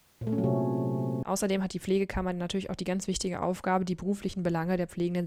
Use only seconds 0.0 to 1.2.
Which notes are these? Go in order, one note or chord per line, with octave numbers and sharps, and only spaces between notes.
A#2
A3
C#4
F#3
C3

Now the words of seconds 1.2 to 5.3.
Außerdem hat die Pflegekammer natürlich auch die ganz wichtige Aufgabe, die beruflichen Belange der Pflegenden